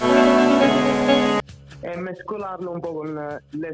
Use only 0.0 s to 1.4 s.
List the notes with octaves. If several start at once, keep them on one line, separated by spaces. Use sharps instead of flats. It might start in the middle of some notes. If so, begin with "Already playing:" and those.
Already playing: B2 A3
C#4
D4
C#4
D4
C#4
D3 G#3 B3 C#4
C#4
C#4